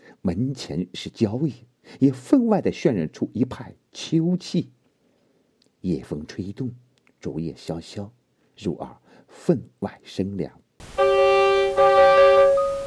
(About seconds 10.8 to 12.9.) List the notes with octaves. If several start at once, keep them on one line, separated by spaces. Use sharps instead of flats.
G4 C#5
C#5
C#5
C#5
G4 C#5
C#5
C#5
C#5
D#6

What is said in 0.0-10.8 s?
门前是郊野。也分外的渲染出一派秋气。夜风吹动，竹叶萧萧，入耳分外生凉，